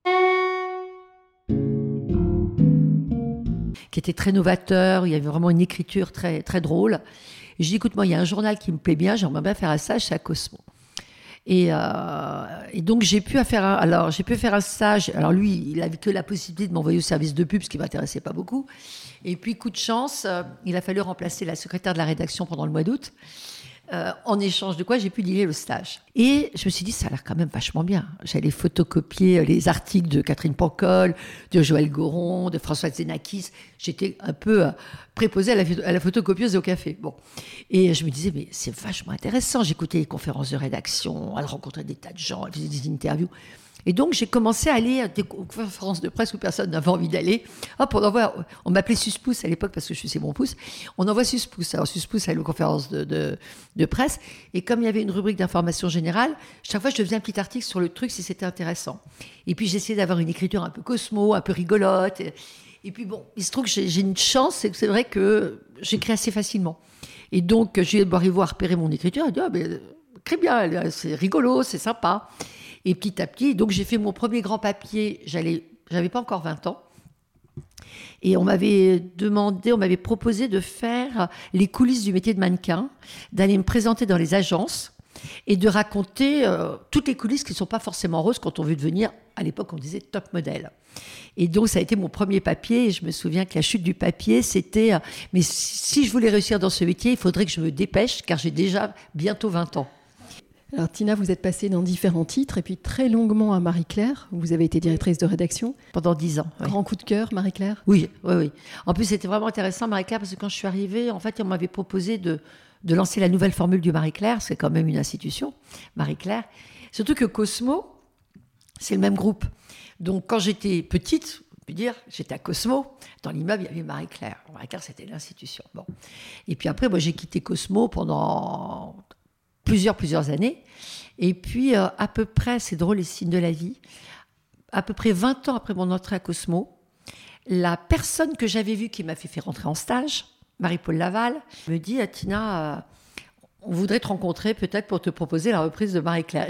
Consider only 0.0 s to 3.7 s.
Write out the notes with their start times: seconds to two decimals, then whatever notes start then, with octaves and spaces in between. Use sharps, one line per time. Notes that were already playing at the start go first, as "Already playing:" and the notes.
0.06 F#4
1.49 A2 C#3
2.09 E1 A#1 G#2 F3
2.58 D#3 G#3 B3 C#4
3.08 C#2 A#3
3.46 A1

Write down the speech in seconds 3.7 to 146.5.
qui était très novateur. Il y avait vraiment une écriture très très drôle. Et je dis, écoute, moi, il y a un journal qui me plaît bien, j'aimerais bien faire un stage, c'est à Cosmo. Et, euh, et, donc j'ai pu faire un, alors j'ai pu faire un stage. Alors lui, il avait que la possibilité de m'envoyer au service de pub, ce qui m'intéressait pas beaucoup. Et puis coup de chance, euh, il a fallu remplacer la secrétaire de la rédaction pendant le mois d'août. Euh, en échange de quoi j'ai pu lier le stage. Et je me suis dit, ça a l'air quand même vachement bien. J'allais photocopier euh, les articles de Catherine Pancol, de Joël Goron, de François Zenakis. J'étais un peu euh, préposée à la, à la, photocopieuse au café. Bon. Et je me disais, mais c'est vachement intéressant. J'écoutais les conférences de rédaction, elle rencontrait des tas de gens, elle faisait des interviews. Et donc, j'ai commencé à aller à des conférences de presse où personne n'avait envie d'aller. Hop, on envoie, on m'appelait Suspouce à l'époque parce que je faisais mon pouce. On envoie Suspouce. Alors, Suspouce allait aux conférences de, de, presse. Et comme il y avait une rubrique d'information générale, chaque fois, je faisais un petit article sur le truc si c'était intéressant. Et puis, j'essayais d'avoir une écriture un peu cosmo, un peu rigolote. Et, puis, bon, il se trouve que j'ai une chance, c'est c'est vrai que j'écris assez facilement. Et donc, j'ai arrivé à repérer mon écriture. Elle dit, ah, ben, très bien, c'est rigolo, c'est sympa. Et petit à petit, donc j'ai fait mon premier grand papier, j'allais, j'avais pas encore 20 ans. Et on m'avait demandé, on m'avait proposé de faire les coulisses du métier de mannequin, d'aller me présenter dans les agences et de raconter euh, toutes les coulisses qui ne sont pas forcément roses quand on veut devenir, à l'époque on disait top modèle. Et donc ça a été mon premier papier et je me souviens que la chute du papier c'était, euh, mais si je voulais réussir dans ce métier, il faudrait que je me dépêche car j'ai déjà bientôt 20 ans. Alors Tina, vous êtes passée dans différents titres et puis très longuement à Marie-Claire. Vous avez été directrice de rédaction. Pendant dix ans. Grand coup de cœur, Marie-Claire Oui, oui, oui. En plus, c'était vraiment intéressant, Marie-Claire, parce que quand je suis arrivée, en fait, on m'avait proposé de, de lancer la nouvelle formule du Marie-Claire. C'est quand même une institution, Marie-Claire. Surtout que Cosmo, c'est le même groupe. Donc quand j'étais petite, on peut dire, j'étais à Cosmo. Dans l'immeuble, il y avait Marie-Claire. Marie-Claire, c'était l'institution. Bon. Et puis après, moi, j'ai quitté Cosmo pendant plusieurs, plusieurs années. Et puis, euh, à peu près, c'est drôle les signes de la vie, à peu près 20 ans après mon entrée à Cosmo, la personne que j'avais vue qui m'a fait rentrer en stage, Marie-Paul Laval, me dit Tina, euh, on voudrait te rencontrer peut-être pour te proposer la reprise de Marie-Claire.